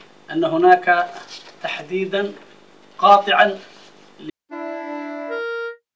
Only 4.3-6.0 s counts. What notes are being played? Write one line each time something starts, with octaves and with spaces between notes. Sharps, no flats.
D4 E4
A#4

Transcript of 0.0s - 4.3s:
أن هناك تحديدا قاطعا